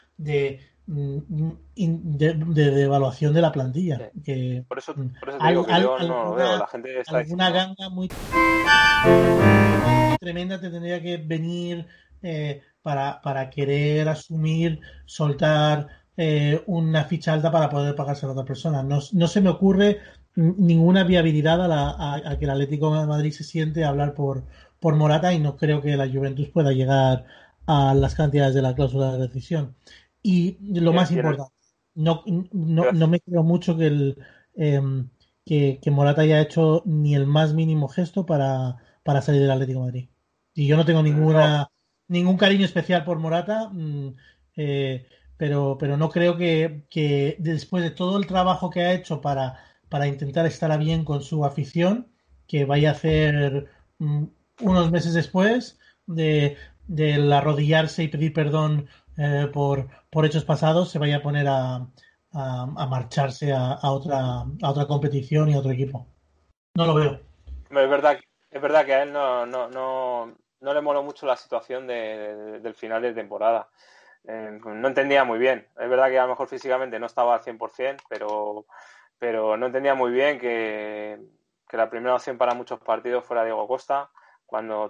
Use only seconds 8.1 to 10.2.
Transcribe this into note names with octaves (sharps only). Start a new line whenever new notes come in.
E4 C5
A5 D6 F#6 G6 A6
C3 F3 A3
G#2 D#3 G3
B2 D#4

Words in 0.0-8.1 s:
de de, evaluación de la plantilla. Que, por eso, por eso digo que yo no lo veo. La gente está alguna ganga muy